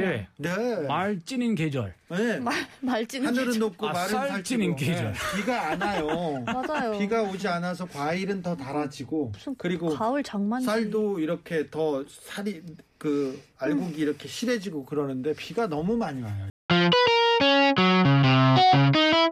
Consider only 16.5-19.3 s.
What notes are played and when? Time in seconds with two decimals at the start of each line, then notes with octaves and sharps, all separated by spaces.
16.71 F3
16.93 B4
17.07 A#4
17.41 C#4
17.78 F#3
18.05 C#3
18.24 C3
18.57 F#4
18.73 C#3
18.95 D#4
19.13 E4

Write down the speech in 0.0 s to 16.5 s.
예. 네. 말 찌는 계절. 네. 말, 말 찌는 하늘은 게 높고 아, 말은 쌀 살찌고 찌는 계절. 네. 비가 안 와요. 맞아요. 비가 오지 않아서 과일은 더 달아지고 무슨 그리고 가을 장만지. 쌀도 이렇게 더 살이 그 알곡이 이렇게 실해지고 그러는데 비가 너무 많이 와요.